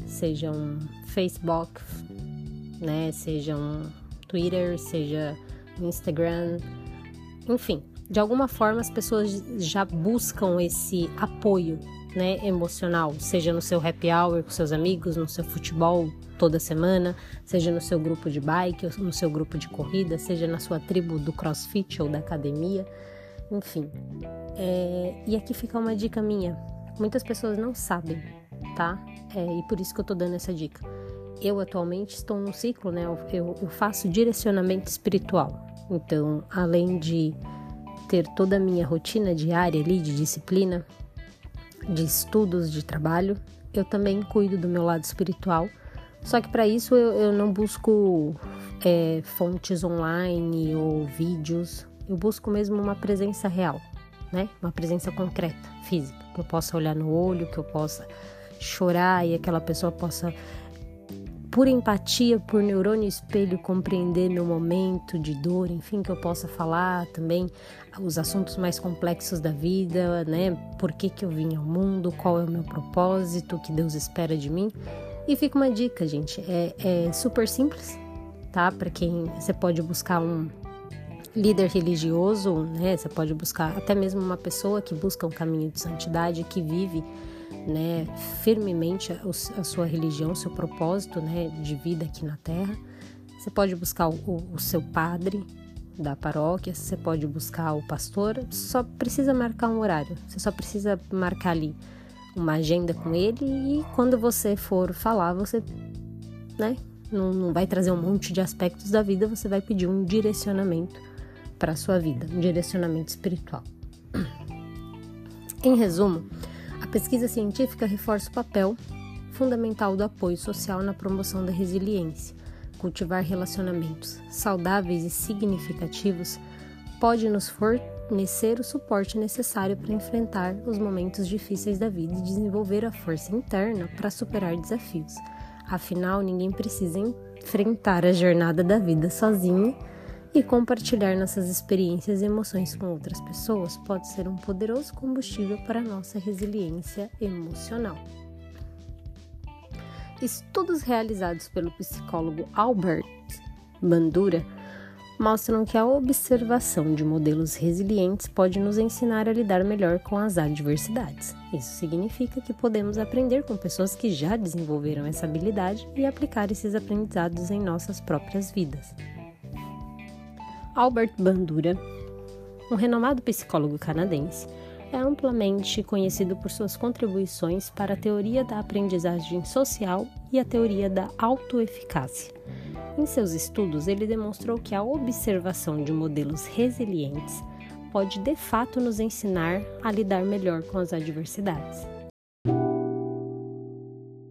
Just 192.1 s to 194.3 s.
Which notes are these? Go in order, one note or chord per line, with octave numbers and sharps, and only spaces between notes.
B2 D4 E4 G4 F#5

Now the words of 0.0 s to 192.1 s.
Sejam Facebook, né? Sejam Twitter, seja Instagram, enfim. De alguma forma as pessoas já buscam esse apoio né, emocional, seja no seu happy hour com seus amigos, no seu futebol toda semana, seja no seu grupo de bike, ou no seu grupo de corrida, seja na sua tribo do crossfit ou da academia, enfim. É, e aqui fica uma dica minha. Muitas pessoas não sabem, tá? É, e por isso que eu tô dando essa dica. Eu atualmente estou num ciclo, né? Eu, eu faço direcionamento espiritual. Então, além de ter toda a minha rotina diária ali de disciplina, de estudos, de trabalho, eu também cuido do meu lado espiritual. Só que para isso eu, eu, não busco é, fontes online ou vídeos, eu busco mesmo uma presença real, né? Uma presença concreta, física, eu possa olhar no olho, que eu possa chorar e aquela pessoa possa por empatia, por neurônio espelho, compreender meu momento de dor, enfim, que eu possa falar também os assuntos mais complexos da vida, né? Por que, que eu vim ao mundo, qual é o meu propósito, o que Deus espera de mim. E fica uma dica, gente, é, é super simples, tá? Para quem você pode buscar um líder religioso, né? Você pode buscar até mesmo uma pessoa que busca um caminho de santidade, que vive né, firmemente a, sua religião, seu propósito né, de vida aqui na Terra. Você pode buscar o, o seu padre da paróquia, você pode buscar o pastor, só precisa marcar um horário, você só precisa marcar ali uma agenda com ele e quando você for falar, você né, não, não vai trazer um monte de aspectos da vida, você vai pedir um direcionamento para a sua vida, um direcionamento espiritual. Em resumo, a pesquisa científica reforça o papel fundamental do apoio social na promoção da resiliência. Cultivar relacionamentos saudáveis e significativos pode nos fornecer o suporte necessário para enfrentar os momentos difíceis da vida e desenvolver a força interna para superar desafios. Afinal, ninguém precisa enfrentar a jornada da vida sozinho e compartilhar nossas experiências e emoções com outras pessoas pode ser um poderoso combustível para nossa resiliência emocional. Estudos realizados pelo psicólogo Albert Bandura mostram que a observação de modelos resilientes pode nos ensinar a lidar melhor com as adversidades. Isso significa que podemos aprender com pessoas que já desenvolveram essa habilidade e aplicar esses aprendizados em nossas próprias vidas. Albert Bandura, um renomado psicólogo canadense, é amplamente conhecido por suas contribuições para a teoria da aprendizagem social e a teoria da autoeficácia. Em seus estudos, ele demonstrou que a observação de modelos resilientes pode de fato nos ensinar a lidar melhor com as adversidades.